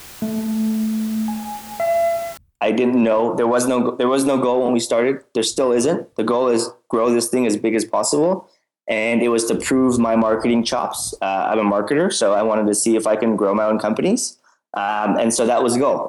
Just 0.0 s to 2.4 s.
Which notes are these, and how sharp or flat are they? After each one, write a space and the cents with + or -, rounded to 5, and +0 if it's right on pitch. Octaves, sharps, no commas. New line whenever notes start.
A3 -10
G#5 +0
E5 +40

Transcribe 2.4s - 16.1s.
I didn't know there was no there was no goal when we started. There still isn't. The goal is grow this thing as big as possible, and it was to prove my marketing chops. Uh, I'm a marketer, so I wanted to see if I can grow my own companies. Um, and so that was the goal.